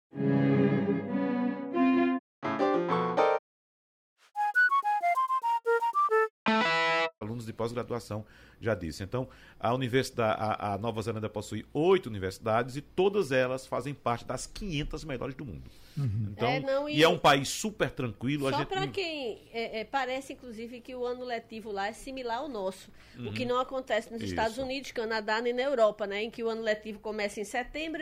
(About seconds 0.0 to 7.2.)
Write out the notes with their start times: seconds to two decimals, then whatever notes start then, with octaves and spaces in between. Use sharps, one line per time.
0.13 G#2 C#3 E3 G3 G#4
1.06 G3 B3 C#4
1.74 C4 F4
2.43 A2 C#3
2.59 D4 G4 C5 D5
2.74 F3
2.89 F2 B2 A4 C#6
3.17 A4 A#4 C5 D5 D#5 G5
4.37 G#5
4.55 F#6
4.70 C#6
4.84 G#5
5.02 F5
5.16 C6
5.29 C6
5.43 A#5
5.66 A#4
5.81 A#5
5.94 D6
6.10 A4
6.48 A3
6.61 B4 E5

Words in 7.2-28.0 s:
alunos de pós-graduação, já disse. Então, a universidade, a, a, Nova Zelândia possui oito universidades e todas elas fazem parte das 500 melhores do mundo. Uhum. Então, é, não, e... e... é um país super tranquilo. Só gente... para quem é, é, parece, inclusive, que o ano letivo lá é similar ao nosso, uhum. o que não acontece nos Isso. Estados Unidos, Canadá nem na Europa, né, em que o ano letivo começa em setembro